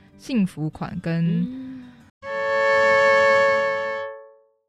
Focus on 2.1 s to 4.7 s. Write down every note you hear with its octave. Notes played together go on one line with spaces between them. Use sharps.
A4 C#5